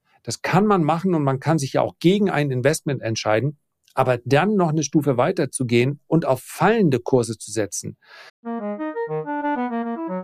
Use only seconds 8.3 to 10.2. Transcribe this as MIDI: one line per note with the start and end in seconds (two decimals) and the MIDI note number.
8.46 8.56 58
8.60 8.73 56
8.79 8.90 63
8.96 9.05 70
9.10 9.20 51
9.26 9.41 62
9.43 9.52 62
9.57 9.66 59
9.71 9.84 58
9.84 9.96 58
9.97 10.05 64
10.09 10.19 54